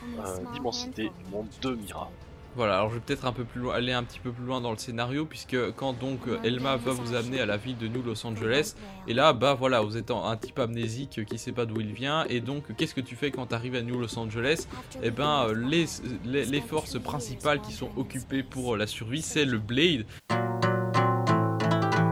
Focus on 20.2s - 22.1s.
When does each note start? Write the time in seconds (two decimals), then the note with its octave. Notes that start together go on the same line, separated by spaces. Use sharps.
20.30 A#2 F#3 A#3
20.62 A#2 F#3
20.94 A#2 F#3 C4
21.27 A2 E3 C4
21.60 A2 E3
21.71 E4
21.82 G4
21.92 A2 E3 B4